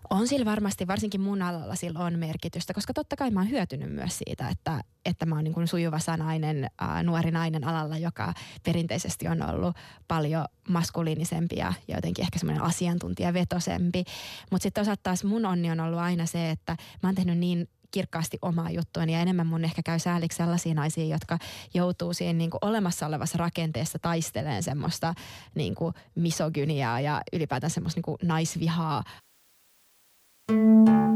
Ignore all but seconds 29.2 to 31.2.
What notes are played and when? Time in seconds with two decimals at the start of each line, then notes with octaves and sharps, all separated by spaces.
30.49 A3
30.86 D2